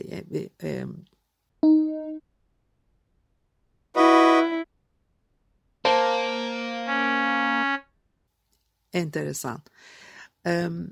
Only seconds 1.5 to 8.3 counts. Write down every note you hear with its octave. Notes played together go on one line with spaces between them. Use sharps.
D#4
E4 F#4 B4 D#5
A#3 C5 A5
C#4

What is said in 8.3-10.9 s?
enteresan. E,